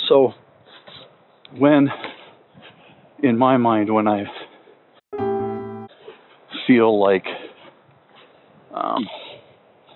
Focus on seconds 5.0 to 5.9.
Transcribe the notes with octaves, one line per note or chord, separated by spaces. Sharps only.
G#4
A2 G4
A2
A2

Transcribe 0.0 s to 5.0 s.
So, when, in my mind, when I